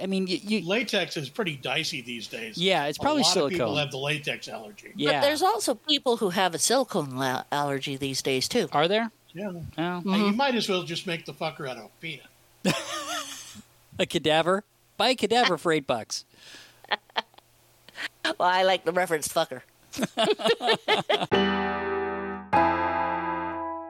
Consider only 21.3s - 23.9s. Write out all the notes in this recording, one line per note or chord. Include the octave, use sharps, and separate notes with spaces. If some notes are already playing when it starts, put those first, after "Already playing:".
E2 G3 F#7
F2 E4 G#5